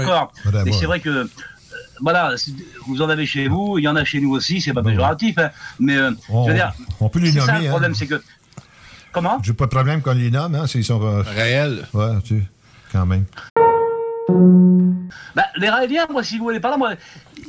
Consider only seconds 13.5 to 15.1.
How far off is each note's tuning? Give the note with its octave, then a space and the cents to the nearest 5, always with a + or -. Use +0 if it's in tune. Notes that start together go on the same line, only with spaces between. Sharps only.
A#4 -25
F#3 -30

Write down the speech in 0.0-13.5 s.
d'accord. Voilà, Mais c'est vrai que voilà, vous en avez chez vous, il y en a chez nous aussi, c'est pas péjoratif, hein, mais euh, On- je veux dire, on peut les c'est ça nommer, le hein. problème, c'est que comment J'ai pas de problème qu'on les nomme, hein, s'ils sont. euh, Réels. Ouais, tu quand même.